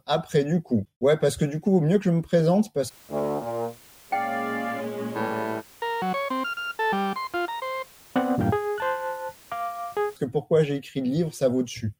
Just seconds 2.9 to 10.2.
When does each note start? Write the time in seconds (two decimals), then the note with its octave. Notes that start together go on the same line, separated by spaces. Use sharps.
3.10 D2
3.41 A#2
4.12 A#2 G#3 C#4 D5 F5 G5
5.15 A2 E3 G3
5.82 A#4
6.02 F#3
6.14 C#5
6.30 C4
6.44 F6
6.57 F6
6.79 A4
6.92 G3
7.16 C6
7.34 F4
7.48 A#5
7.62 C5
8.16 B3 C4 D5 F#5
8.38 E2 G2 A#2 F5 G5
8.52 G#4
8.78 C5 A5 F#6
9.52 F5 D6
9.97 G#4